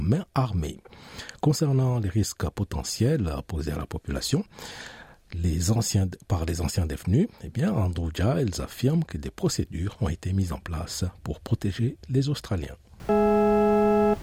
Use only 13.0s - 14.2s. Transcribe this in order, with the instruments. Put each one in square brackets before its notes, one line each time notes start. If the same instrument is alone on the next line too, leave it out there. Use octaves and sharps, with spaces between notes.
[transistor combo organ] G#3 G#4 E5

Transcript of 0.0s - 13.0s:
main armée. Concernant les risques potentiels posés à la population, les anciens, par les anciens détenus, eh bien, Andrew Giles affirme que des procédures ont été mises en place pour protéger les Australiens.